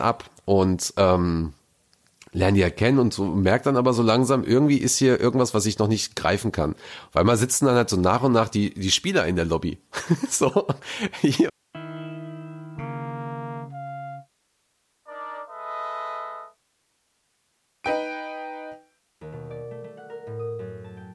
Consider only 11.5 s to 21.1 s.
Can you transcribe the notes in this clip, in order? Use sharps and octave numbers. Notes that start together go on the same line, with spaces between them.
D#3 E4
C#3 A#3
F5
D4 D#4 A#4 D5
G#3 A4 B4 D#5 E5
D#4 B4 G5 D7
D#2
B2
D5
A3
A3
F#5
A#4
A2
D#6
F#2
A5
G5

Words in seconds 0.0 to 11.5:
ab. Und ähm, lerne die erkennen und so merkt dann aber so langsam, irgendwie ist hier irgendwas, was ich noch nicht greifen kann. Weil mal sitzen dann halt so nach und nach die, die Spieler in der Lobby. so, hier